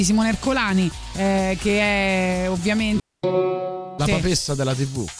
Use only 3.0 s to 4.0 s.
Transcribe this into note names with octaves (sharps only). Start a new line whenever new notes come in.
F#3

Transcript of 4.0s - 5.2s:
La papessa della TV.